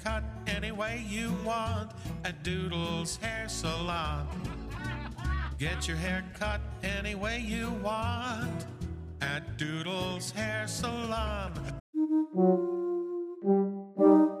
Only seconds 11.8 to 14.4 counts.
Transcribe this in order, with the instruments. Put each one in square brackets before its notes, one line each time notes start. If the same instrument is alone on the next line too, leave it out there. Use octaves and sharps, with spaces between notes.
[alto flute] D#4
D#4
[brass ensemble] F#3 [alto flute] F4
[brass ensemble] G3
[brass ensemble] G3 [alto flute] D#4